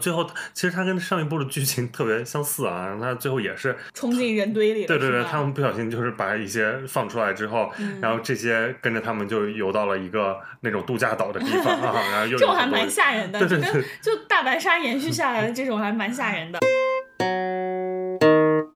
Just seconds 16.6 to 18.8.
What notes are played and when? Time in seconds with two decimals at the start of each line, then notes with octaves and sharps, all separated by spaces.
16.62 C5
17.20 F#3
18.21 D#3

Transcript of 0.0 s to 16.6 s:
最后其实它跟上一部的剧情特别相似啊，它最后也是冲进人堆里，对对对，他们不小心就是把一些放出来之后，然后这些跟着他们就游到了一个那种度假岛的地方 啊，然后又这种还蛮吓人的，对对对，就大白鲨延续下来的这种还蛮吓人的。